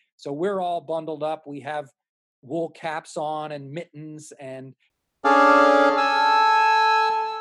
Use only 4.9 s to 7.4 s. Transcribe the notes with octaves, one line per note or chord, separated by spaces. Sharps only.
C#4 D4 G#4 A4 D5 F5
A4 G#5 E6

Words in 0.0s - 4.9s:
So we're all bundled up. We have wool caps on and mittens, and